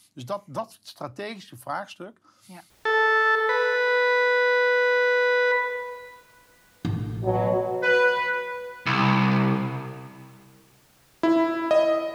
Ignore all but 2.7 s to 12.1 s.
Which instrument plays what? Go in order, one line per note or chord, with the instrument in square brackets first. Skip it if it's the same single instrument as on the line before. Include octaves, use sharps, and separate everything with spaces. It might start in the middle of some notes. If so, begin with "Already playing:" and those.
[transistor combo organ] A4
B4
[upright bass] A1
[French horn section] B2 F#3
[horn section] B4
[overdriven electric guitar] C2
[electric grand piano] E4
D#5